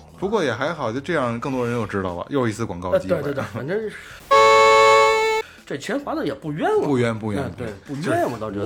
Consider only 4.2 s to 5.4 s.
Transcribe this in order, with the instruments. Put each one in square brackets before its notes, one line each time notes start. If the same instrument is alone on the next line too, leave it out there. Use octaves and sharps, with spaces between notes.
[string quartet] A4 [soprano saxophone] C#5